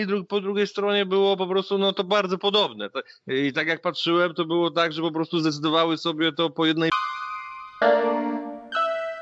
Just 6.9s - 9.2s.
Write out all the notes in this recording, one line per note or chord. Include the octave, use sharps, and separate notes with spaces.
C6 D6 D#6 F#6 C7 D7
A3 A#3 D4 D5
E5 E6 F#6 G6